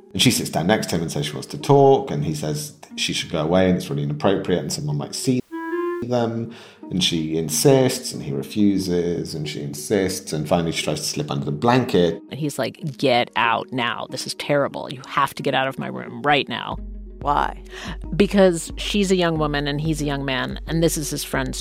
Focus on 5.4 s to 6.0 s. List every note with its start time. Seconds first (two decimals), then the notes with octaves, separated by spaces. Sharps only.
5.52 E4
5.71 F4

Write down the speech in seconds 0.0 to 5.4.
And she sits down next to him and says she wants to talk. And he says she should go away and it's really inappropriate and someone might see